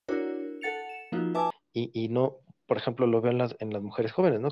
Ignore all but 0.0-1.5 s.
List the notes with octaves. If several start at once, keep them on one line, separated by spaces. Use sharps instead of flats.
D4 E4 F#4 A#4 C#5
A4 F#5 A6 C#7 F7
E7
F3 A#3 D#4 F4 F#4
B4 E5 G#5 A5 D6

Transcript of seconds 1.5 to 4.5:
y, y, no, por ejemplo, lo veo en las, en las mujeres jóvenes, ¿no?